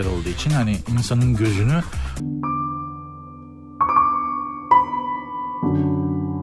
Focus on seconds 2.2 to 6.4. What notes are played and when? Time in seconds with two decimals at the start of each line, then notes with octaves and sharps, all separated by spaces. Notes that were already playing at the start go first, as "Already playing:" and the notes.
Already playing: E2 D3
2.43 D6
3.81 C#6
3.89 D6
3.96 C#6
4.71 B5
5.63 F#2 D3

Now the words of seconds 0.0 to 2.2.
yer olduğu için hani insanın gözünü